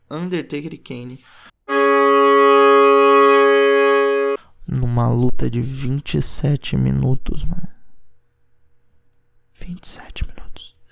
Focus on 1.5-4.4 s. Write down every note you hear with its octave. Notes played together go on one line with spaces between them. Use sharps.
C#4 G#4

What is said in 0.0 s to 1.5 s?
Undertaker e Kane